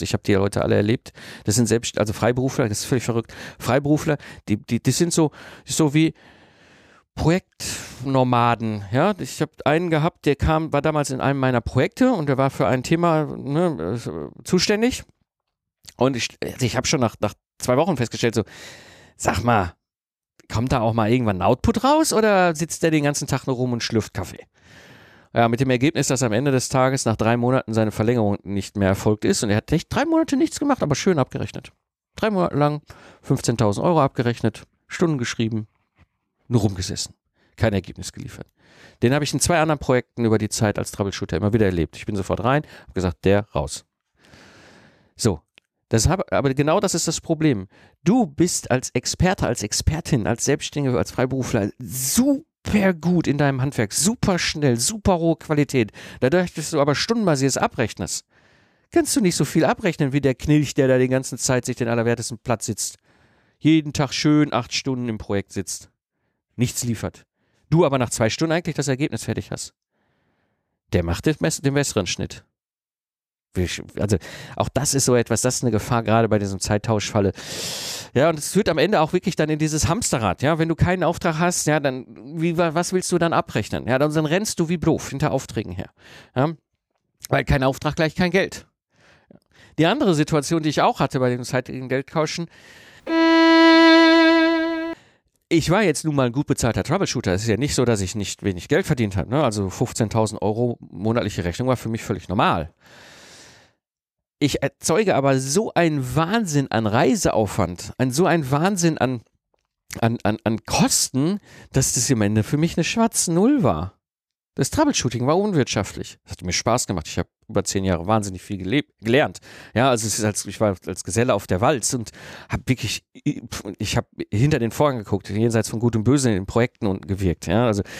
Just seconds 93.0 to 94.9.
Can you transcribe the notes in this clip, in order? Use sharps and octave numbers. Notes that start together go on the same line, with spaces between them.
E4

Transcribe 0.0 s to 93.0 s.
Ich habe die Leute alle erlebt. Das sind selbst, also Freiberufler, das ist völlig verrückt. Freiberufler, die, die, die sind so, so wie Projektnomaden. Ja, ich habe einen gehabt, der kam, war damals in einem meiner Projekte und der war für ein Thema ne, zuständig. Und ich, also ich habe schon nach, nach zwei Wochen festgestellt, so, sag mal, kommt da auch mal irgendwann ein Output raus oder sitzt der den ganzen Tag nur rum und schlürft Kaffee? Ja, mit dem Ergebnis, dass am Ende des Tages nach drei Monaten seine Verlängerung nicht mehr erfolgt ist. Und er hat echt drei Monate nichts gemacht, aber schön abgerechnet. Drei Monate lang 15.000 Euro abgerechnet, Stunden geschrieben, nur rumgesessen. Kein Ergebnis geliefert. Den habe ich in zwei anderen Projekten über die Zeit als Troubleshooter immer wieder erlebt. Ich bin sofort rein, habe gesagt, der raus. So, das hab, aber genau das ist das Problem. Du bist als Experte, als Expertin, als Selbstständige, als Freiberufler super super gut in deinem Handwerk, super schnell, super hohe Qualität. Dadurch, dass du aber stundenbasiertes abrechnest, kannst du nicht so viel abrechnen wie der Knilch, der da die ganze Zeit sich den allerwertesten Platz sitzt. Jeden Tag schön acht Stunden im Projekt sitzt. Nichts liefert. Du aber nach zwei Stunden eigentlich das Ergebnis fertig hast. Der macht den, den besseren Schnitt. Also auch das ist so etwas, das ist eine Gefahr gerade bei diesem Zeittauschfalle. Ja, und es führt am Ende auch wirklich dann in dieses Hamsterrad. Ja, wenn du keinen Auftrag hast, ja, dann wie was willst du dann abrechnen? Ja, dann, rennst du wie doof hinter Aufträgen her. Ja, weil kein Auftrag gleich kein Geld. Die andere Situation, die ich auch hatte bei dem zeitigen Geldtauschen,